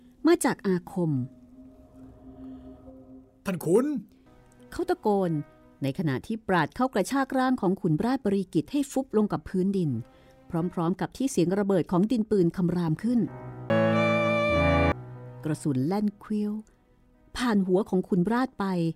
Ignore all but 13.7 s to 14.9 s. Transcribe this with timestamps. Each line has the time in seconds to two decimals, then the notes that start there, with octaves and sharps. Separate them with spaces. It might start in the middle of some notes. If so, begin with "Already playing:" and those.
Already playing: A2 E3 C#5
13.95 D5
14.50 E2 C#3 E3